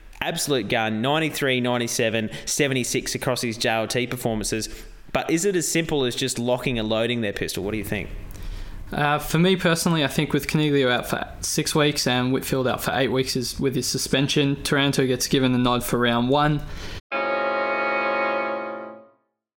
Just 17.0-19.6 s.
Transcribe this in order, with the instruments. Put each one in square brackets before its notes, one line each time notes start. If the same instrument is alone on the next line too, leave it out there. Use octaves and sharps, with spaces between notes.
[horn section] A2 C3 C#4 F4 D#5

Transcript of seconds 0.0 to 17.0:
Absolute gun, 93, 97, 76 across his JLT performances. But is it as simple as just locking and loading their pistol? What do you think? Uh, for me personally, I think with Coniglio out for six weeks and Whitfield out for eight weeks is with his suspension, Taranto gets given the nod for round one.